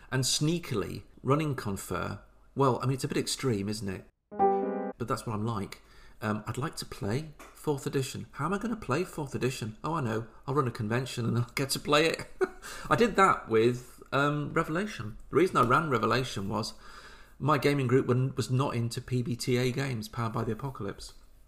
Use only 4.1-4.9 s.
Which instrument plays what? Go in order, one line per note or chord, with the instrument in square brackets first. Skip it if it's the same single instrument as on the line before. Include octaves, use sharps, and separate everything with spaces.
[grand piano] G#3
[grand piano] G3 B3 [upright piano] G4
[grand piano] G#3 C4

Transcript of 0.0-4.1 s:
And sneakily, running Confer, well, I mean, it's a bit extreme, isn't it?